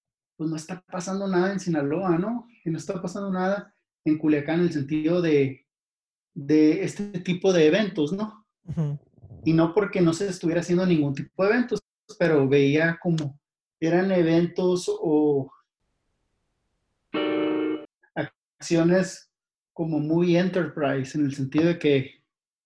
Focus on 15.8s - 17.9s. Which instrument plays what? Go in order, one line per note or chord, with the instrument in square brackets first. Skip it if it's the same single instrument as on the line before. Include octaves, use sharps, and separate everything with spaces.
[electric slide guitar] D#4 F#4 G4 A4 A#4 D5